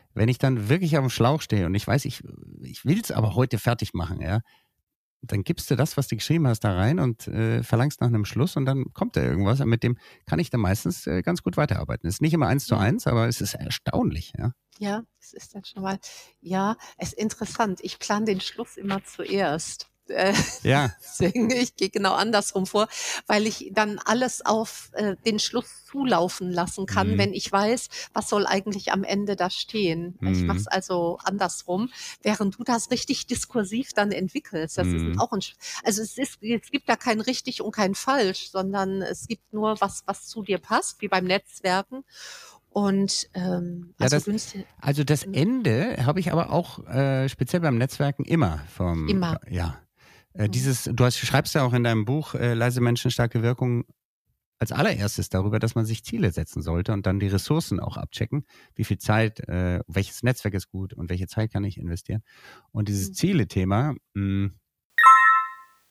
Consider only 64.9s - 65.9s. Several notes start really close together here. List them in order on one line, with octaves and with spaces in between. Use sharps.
A#6 A6 E6 C6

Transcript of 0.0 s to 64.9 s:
wenn ich dann wirklich auf dem Schlauch stehe und ich weiß, ich, ich will es aber heute fertig machen, ja, dann gibst du das, was du geschrieben hast, da rein und äh, verlangst nach einem Schluss und dann kommt da irgendwas. Und mit dem kann ich dann meistens äh, ganz gut weiterarbeiten. Es ist nicht immer eins zu eins, aber es ist erstaunlich, ja. Ja, es ist dann schon mal, ja, es ist interessant. Ich plane den Schluss immer zuerst. Äh, ja. Deswegen, ich gehe genau andersrum vor, weil ich dann alles auf äh, den Schluss zulaufen lassen kann, mhm. wenn ich weiß, was soll eigentlich am Ende da stehen. Mhm. Ich mache es also andersrum, während du das richtig diskursiv dann entwickelst. Das mhm. ist auch ein, also es ist, es gibt da kein richtig und kein falsch, sondern es gibt nur was, was zu dir passt, wie beim Netzwerken. Und ähm, also, ja, das, also das mhm. Ende habe ich aber auch äh, speziell beim Netzwerken immer vom immer ja äh, mhm. dieses, du hast, schreibst ja auch in deinem Buch äh, Leise Menschen, starke Wirkung als allererstes darüber, dass man sich Ziele setzen sollte und dann die Ressourcen auch abchecken. Wie viel Zeit, äh, welches Netzwerk ist gut und welche Zeit kann ich investieren. Und dieses mhm. Ziele-Thema hm,